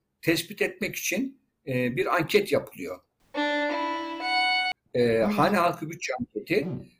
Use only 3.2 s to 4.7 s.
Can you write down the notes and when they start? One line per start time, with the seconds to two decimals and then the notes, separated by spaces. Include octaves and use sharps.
3.35 D4
3.71 E4
4.22 F#5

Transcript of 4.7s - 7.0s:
E, hane halkı bütçe anketi.